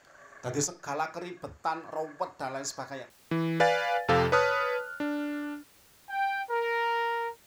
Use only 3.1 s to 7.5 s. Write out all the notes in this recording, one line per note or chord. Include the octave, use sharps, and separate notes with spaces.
E3
B4 D5 F5 G#5 A6
F2 C3 A4 F5
B4 C#5 A5 D#6 F6 F#6
D4
G5
A#4